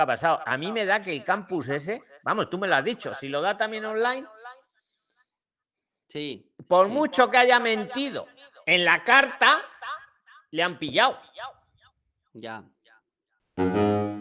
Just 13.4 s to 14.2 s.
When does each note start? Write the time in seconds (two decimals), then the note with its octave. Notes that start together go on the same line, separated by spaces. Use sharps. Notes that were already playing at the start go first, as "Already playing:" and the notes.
13.58 F#2
13.73 G#2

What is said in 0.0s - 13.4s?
pasado. A mí me da que el campus ese, vamos, tú me lo has dicho, si lo da también online, sí, por mucho que haya mentido en la carta, le han pillado. Ya.